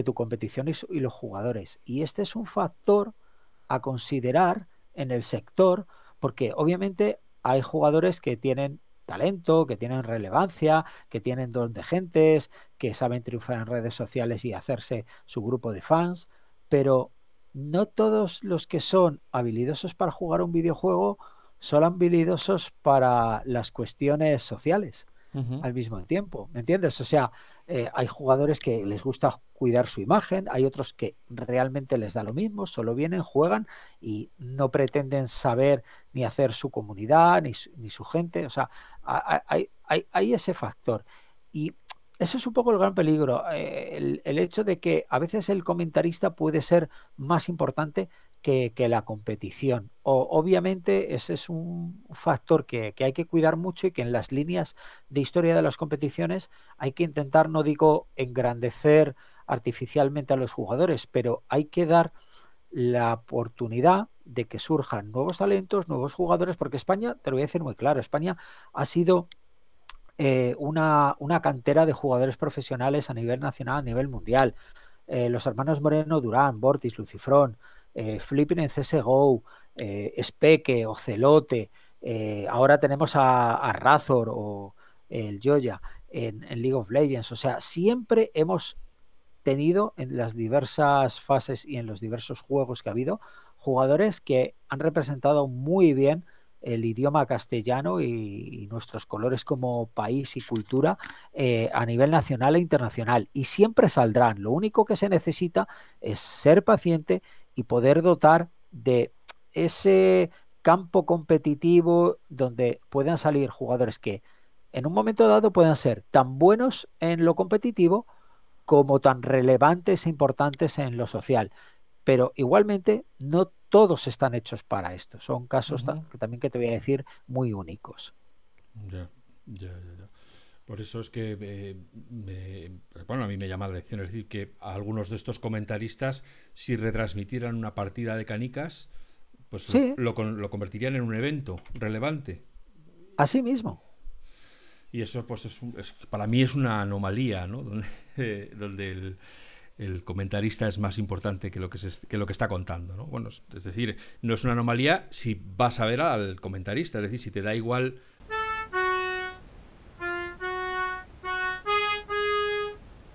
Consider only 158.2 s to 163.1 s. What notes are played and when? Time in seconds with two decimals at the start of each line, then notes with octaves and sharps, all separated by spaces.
158.31 A4
158.74 F#4
160.00 F4
160.41 F#4
161.25 F#4
161.67 G#4
162.10 G#4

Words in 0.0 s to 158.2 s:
tu competición y, los jugadores. Y este es un factor a considerar en el sector porque obviamente hay jugadores que tienen talento, que tienen relevancia, que tienen don de gentes, que saben triunfar en redes sociales y hacerse su grupo de fans, pero no todos los que son habilidosos para jugar un videojuego son habilidosos para las cuestiones sociales al mismo tiempo, ¿me entiendes? O sea, eh, hay jugadores que les gusta cuidar su imagen, hay otros que realmente les da lo mismo, solo vienen, juegan y no pretenden saber ni hacer su comunidad ni su, ni su gente, o sea, hay, hay, hay ese factor. Y eso es un poco el gran peligro, eh, el, hecho de que a veces el comentarista puede ser más importante que, la competición. O, obviamente ese es un factor que, hay que cuidar mucho y que en las líneas de historia de las competiciones hay que intentar, no digo engrandecer artificialmente a los jugadores, pero hay que dar la oportunidad de que surjan nuevos talentos, nuevos jugadores, porque España, te lo voy a decir muy claro, España ha sido eh, una, una, cantera de jugadores profesionales a nivel nacional, a nivel mundial. Eh, los hermanos Moreno Durán, Bortis, Lucifrón, eh, Flipping en CSGO, eh, Speke, Ocelote, ahora tenemos a, Razor o el Joya en, en, League of Legends. O sea, siempre hemos tenido en las diversas fases y en los diversos juegos que ha habido jugadores que han representado muy bien el idioma castellano y, nuestros colores como país y cultura eh, a nivel nacional e internacional. Y siempre saldrán. Lo único que se necesita es ser paciente y poder dotar de ese campo competitivo donde puedan salir jugadores que en un momento dado puedan ser tan buenos en lo competitivo como tan relevantes e importantes en lo social. Pero igualmente no todos están hechos para esto. Son casos que también que te voy a decir muy únicos. Ya, ya, ya. Por eso es que me, bueno, a mí me llama la atención, es decir, que algunos de estos comentaristas, si retransmitieran una partida de canicas, pues lo, lo, convertirían en un evento relevante. Así mismo. Y eso, pues, es, para mí es una anomalía, ¿no? Donde, donde el, el comentarista es más importante que lo que, que lo que está contando. ¿no? Bueno, es decir, no es una anomalía si vas a ver al comentarista, es decir, si te da igual